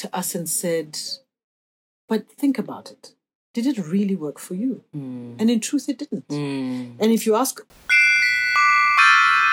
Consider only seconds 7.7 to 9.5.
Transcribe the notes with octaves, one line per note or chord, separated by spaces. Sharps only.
F#6 C7 D7 E7
B6
D6
C#6 E6 F6 G6 A6 D#7